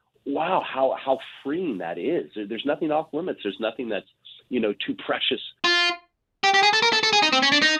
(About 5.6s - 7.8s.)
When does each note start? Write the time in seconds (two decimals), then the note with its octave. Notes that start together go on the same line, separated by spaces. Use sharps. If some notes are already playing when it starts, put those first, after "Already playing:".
5.64 F4
6.44 G4
6.54 G4
6.63 G#4
6.73 A4
6.82 A#4
6.93 A4
7.03 A4
7.13 G#4
7.22 D#4
7.32 C4
7.42 C#4
7.52 D4
7.62 D#4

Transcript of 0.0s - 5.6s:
wow, how how freeing that is. There's nothing off limits. There's nothing that's you know too precious